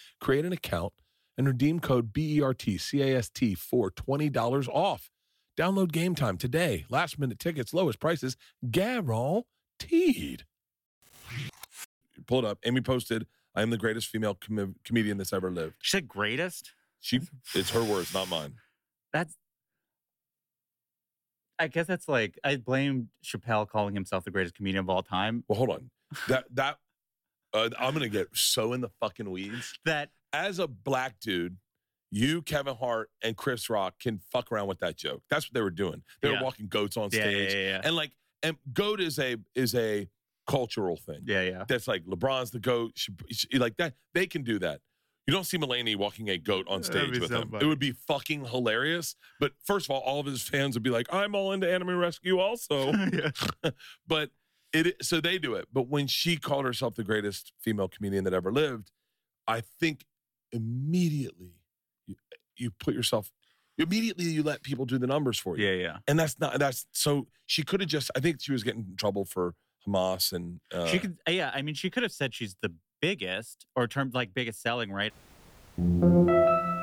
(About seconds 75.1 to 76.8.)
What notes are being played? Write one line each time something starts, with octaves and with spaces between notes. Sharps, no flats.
F2
F3
E5
E6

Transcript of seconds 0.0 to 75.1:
create an account and redeem code BERTCAST for $20 off. Download Gametime today. Last minute tickets, lowest prices, guaranteed. Pull it up. Amy posted, I am the greatest female com- comedian that's ever lived. She said greatest. She, it's her words, not mine. That's. I guess that's like I blame Chappelle calling himself the greatest comedian of all time. Well, hold on. That that uh, I'm gonna get so in the fucking weeds. That As a black dude, you, Kevin Hart, and Chris Rock can fuck around with that joke. That's what they were doing. They Yeah. were walking goats on stage, yeah, yeah, and like, and goat is a is a cultural thing. yeah, yeah. That's like LeBron's the goat. She, she- like that. They can do that. You don't see Mulaney walking a goat on stage with so him. funny. It would be fucking hilarious. But first of all, all of his fans would be like, "I'm all into Anime Rescue, also." but it so they do it. But when she called herself the greatest female comedian that ever lived, I think immediately you, you put yourself immediately you let people do the numbers for you. Yeah, yeah. And that's not that's so she could have just I think she was getting in trouble for Hamas and uh, she could, yeah. I mean, she could have said she's the biggest, or termed like biggest selling, right?